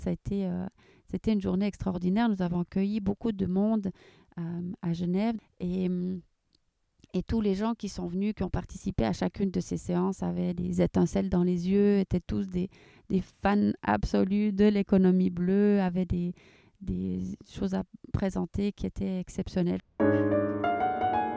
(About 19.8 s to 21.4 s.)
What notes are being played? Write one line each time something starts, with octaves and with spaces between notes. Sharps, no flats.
G#2 G#3 D4 C#5
D5
F5
F#5
F#5
G#5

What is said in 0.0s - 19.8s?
Ça a été, euh, c'était une journée extraordinaire. Nous avons accueilli beaucoup de monde euh, à Genève. Et, et tous les gens qui sont venus, qui ont participé à chacune de ces séances, avaient des étincelles dans les yeux, étaient tous des, des fans absolus de l'économie bleue, avaient des, des choses à présenter qui étaient exceptionnelles.